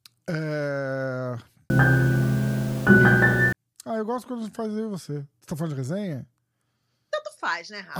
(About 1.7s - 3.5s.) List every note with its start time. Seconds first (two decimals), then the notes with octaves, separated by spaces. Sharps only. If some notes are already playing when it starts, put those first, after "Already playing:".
Already playing: C#2 C3 E3 F#6
1.79 G6
2.87 C#2 B2 F#3 F#6
3.05 G6
3.22 A6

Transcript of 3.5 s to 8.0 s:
Ah, eu gosto quando a gente faz eu e você. Você tá falando de resenha? Tanto faz, né, Rafa?